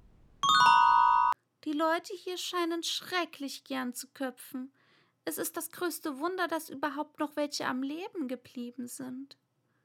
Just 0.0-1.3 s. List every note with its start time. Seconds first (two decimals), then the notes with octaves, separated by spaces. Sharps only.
0.43 C#6
0.49 D#6
0.55 F#6
0.60 B5
0.66 A#5